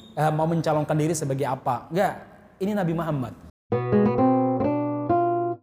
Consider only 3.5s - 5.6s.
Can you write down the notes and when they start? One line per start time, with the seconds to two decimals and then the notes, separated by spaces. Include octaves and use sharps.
3.72 B2 B3
3.92 G#3
4.05 B3
4.18 C4
4.60 C4
4.64 D4
5.09 F4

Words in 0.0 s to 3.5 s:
uh, mau mencalonkan diri sebagai apa, nggak ini Nabi Muhammad